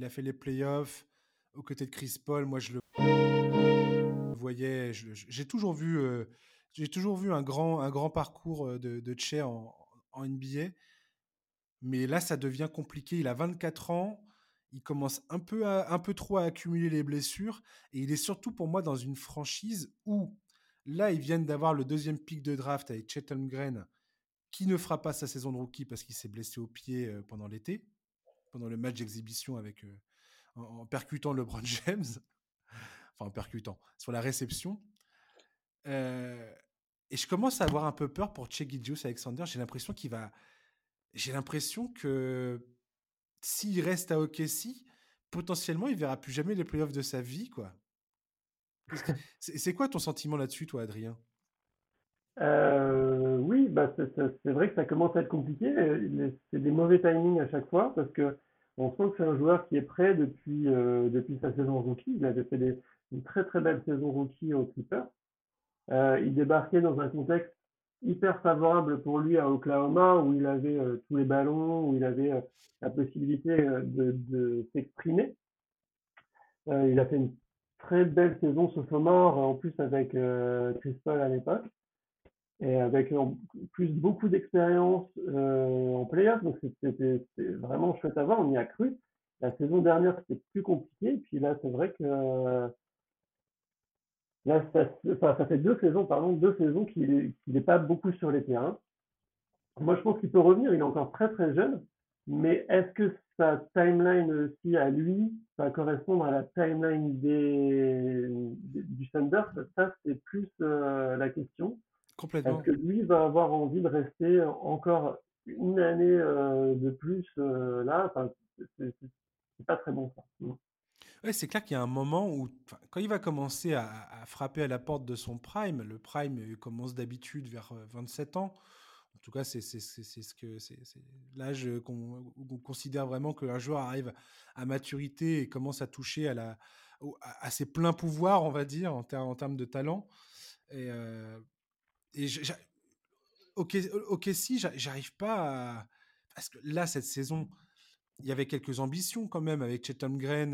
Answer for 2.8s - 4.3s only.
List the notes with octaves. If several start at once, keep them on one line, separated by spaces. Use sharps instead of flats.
C#3 G#3 D#4 A#4
C#3 G#3 D#4 A#4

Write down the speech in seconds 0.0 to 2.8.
a fait les playoffs aux côtés de Chris Paul, moi je le